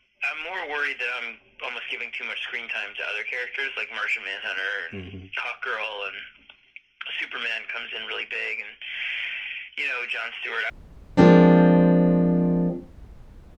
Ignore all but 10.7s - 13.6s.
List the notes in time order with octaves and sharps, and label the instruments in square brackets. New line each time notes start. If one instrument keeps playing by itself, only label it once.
[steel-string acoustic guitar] F3 G#3 A#3 C4 D4